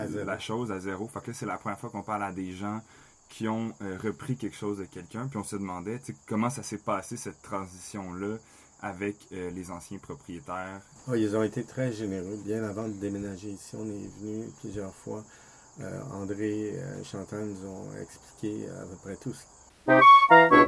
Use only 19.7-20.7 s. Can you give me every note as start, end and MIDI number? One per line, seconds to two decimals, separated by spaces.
19.88 19.98 48
19.88 19.98 63
19.88 19.98 67
20.01 20.23 85
20.30 20.44 52
20.30 20.44 77
20.30 20.44 82
20.51 20.62 37
20.51 20.62 47
20.51 20.62 62
20.51 20.62 64
20.51 20.62 73
20.51 20.62 85